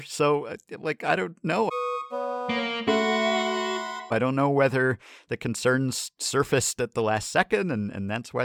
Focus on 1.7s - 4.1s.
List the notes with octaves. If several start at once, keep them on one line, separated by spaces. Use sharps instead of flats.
B4 C#6 D#6
B3 C#5
A#3
A3 F#4 E5 F#5 B5 C6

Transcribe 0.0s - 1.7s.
So uh, like I don't know.